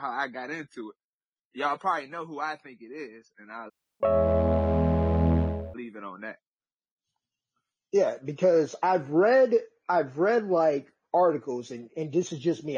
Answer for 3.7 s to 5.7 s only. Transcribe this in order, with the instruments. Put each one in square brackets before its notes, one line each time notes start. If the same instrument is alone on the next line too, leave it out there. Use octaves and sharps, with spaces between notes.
[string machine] E2 [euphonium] G#3 [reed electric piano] C#5 E5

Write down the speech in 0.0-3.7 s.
how I got into it, y'all probably know who I think it is and I'll